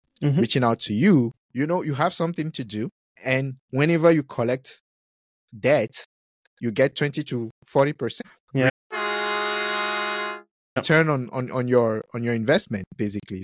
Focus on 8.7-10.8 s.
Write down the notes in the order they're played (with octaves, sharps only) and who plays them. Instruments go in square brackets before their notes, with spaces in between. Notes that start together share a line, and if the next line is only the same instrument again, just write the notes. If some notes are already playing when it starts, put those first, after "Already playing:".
[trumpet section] G#3 F4 F#4 G#4